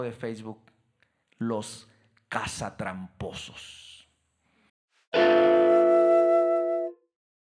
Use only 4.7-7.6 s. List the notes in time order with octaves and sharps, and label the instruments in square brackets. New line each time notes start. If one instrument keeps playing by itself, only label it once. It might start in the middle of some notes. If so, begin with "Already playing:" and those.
[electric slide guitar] F4 A4 B4 [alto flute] E5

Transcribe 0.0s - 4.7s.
de Facebook, los cazatramposos.